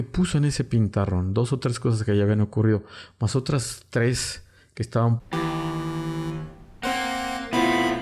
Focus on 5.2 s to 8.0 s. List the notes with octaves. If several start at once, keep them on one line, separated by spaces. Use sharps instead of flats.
D#2 E3 G4
A#3 C4 C5 F#5
B2 A3 B3 C4 E4 F4 B5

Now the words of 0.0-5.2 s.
puso en ese pintarrón, dos o tres cosas que ya habían ocurrido, más otras tres que estaban